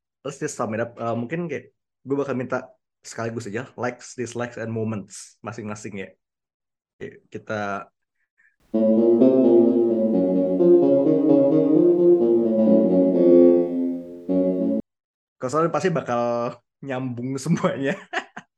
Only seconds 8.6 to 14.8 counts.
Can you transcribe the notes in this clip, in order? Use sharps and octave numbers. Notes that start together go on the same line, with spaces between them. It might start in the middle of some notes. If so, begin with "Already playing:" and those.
A2
A#2
C3
A#2
A#2
A2
F#2
F#2
F3
C#3
D#3
C#3
D#3
F3
F3
A#2
A2
A2
F#2
F#2
F2
F#2
A2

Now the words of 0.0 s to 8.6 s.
let's just sum it up. Uh, mungkin kayak gue bakal minta sekaligus aja likes, dislikes, and moments masing-masing ya. Kita,